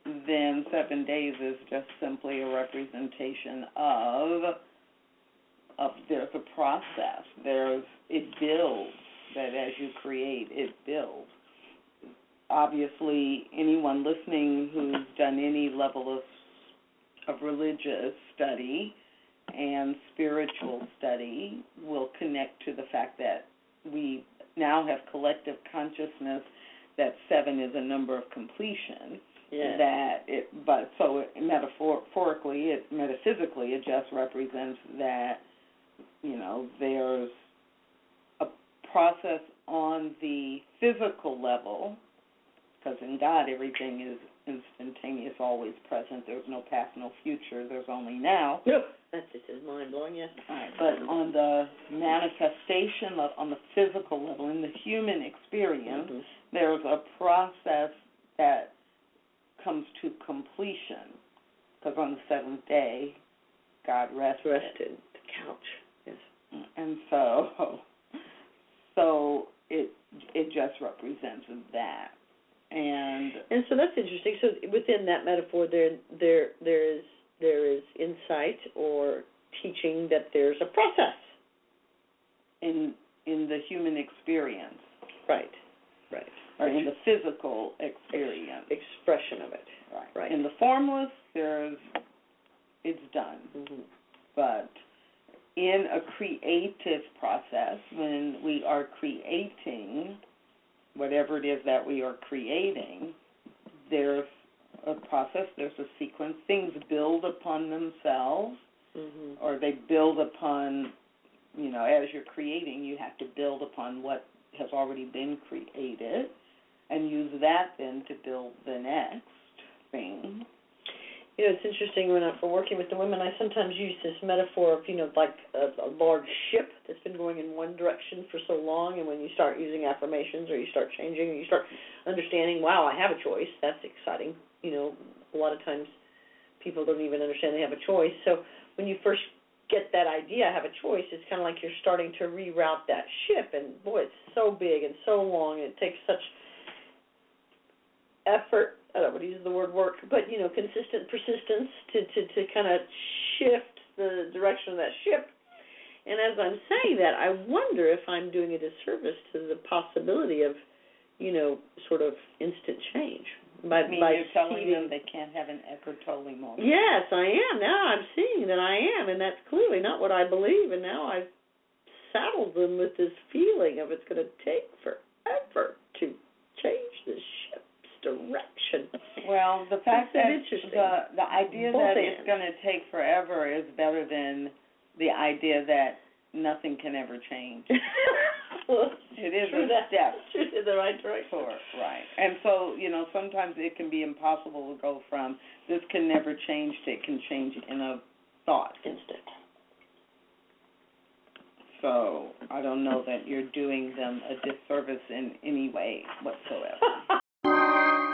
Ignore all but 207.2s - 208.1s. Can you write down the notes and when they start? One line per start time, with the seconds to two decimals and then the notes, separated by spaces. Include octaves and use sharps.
207.44 D4 D#4 F#4 C#5 G5 C6 D#6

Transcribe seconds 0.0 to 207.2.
then seven days is just simply a representation of of there's a process. There's it builds that as you create, it builds. Obviously, anyone listening who's done any level of of religious study and spiritual study will connect to the fact that we now have collective consciousness that seven is a number of completion Yeah. that it but so it, metaphorically it metaphysically it just represents that you know there's a process on the physical level because in God everything is instantaneous always present. There's no past, no future. There's only now. Yep. That's just as mind blowing, yeah. Right. But on the manifestation level, on the physical level, in the human experience, Mhm. there's a process that comes to completion. Because on the seventh day, God rested. Rested. The couch. Yes. And so, so it it just represents that. And And so that's interesting. So within that metaphor, there there there is there is insight or teaching that there's a process. in in the human experience, Right. Right. Or in the physical experience, Expression of it. right? right. In the formless, there's it's done. Mm-hmm. but in a creative process, when we are creating whatever it is that we are creating, there's a process, there's a sequence. Things build upon themselves, Mm-hmm. or they build upon, you know, as you're creating, you have to build upon what has already been created and use that then to build the next thing. You know, it's interesting when I'm for working with the women, I sometimes use this metaphor of, you know, like a, a large ship that's been going in one direction for so long, and when you start using affirmations or you start changing, or you start understanding, wow, I have a choice. That's exciting. You know, a lot of times people don't even understand they have a choice. So when you first get that idea, I have a choice, it's kind of like you're starting to reroute that ship, and boy, it's so big and so long, and it takes such effort. I don't want to use the word work, but you know, consistent persistence to to to kind of shift the direction of that ship. And as I'm saying that, I wonder if I'm doing a disservice to the possibility of, you know, sort of instant change by I mean, by you're telling seeding- them they can't have an Eckhart Tolle moment. Yes, I am. Now I'm seeing that I am, and that's clearly not what I believe. And now I've saddled them with this feeling of it's going to take forever to change the ship's direction. Well, the fact that the the idea Both that ends. it's going to take forever is better than the idea that nothing can ever change. It is a that. step in the right direction. for right, and so you know sometimes it can be impossible to go from this can never change to it can change in a thought. Instant. So I don't know that you're doing them a disservice in any way whatsoever.